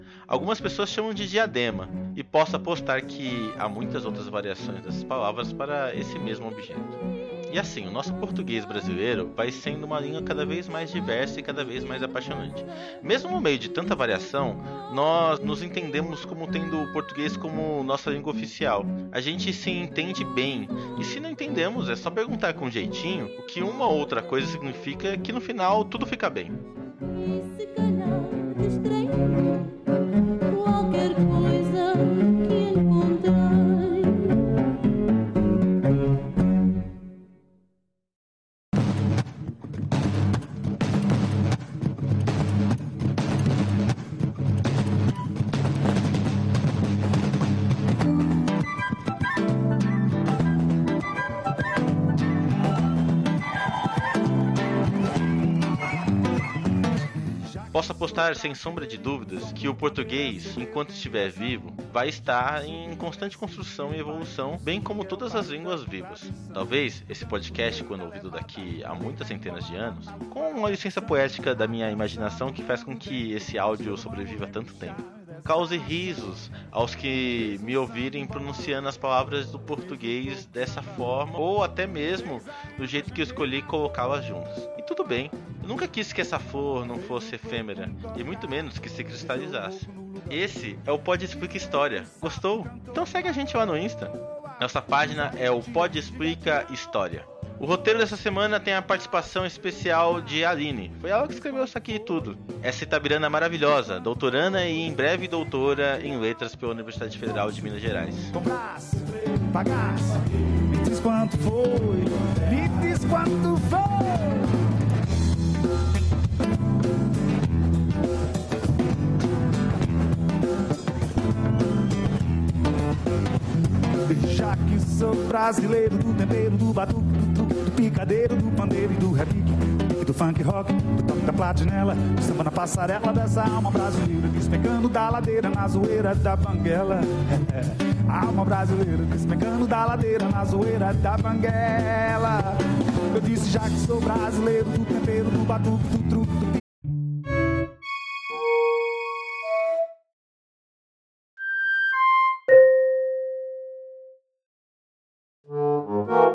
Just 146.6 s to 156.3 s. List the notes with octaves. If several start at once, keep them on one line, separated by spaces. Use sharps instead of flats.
D3
D#1 C#3 E4 C#5
C#6 C#7 D#7
A#4 G5
E5
G6
C6
C5 A#6
D3
G#2
E3 A3 A#3 F#4 A#4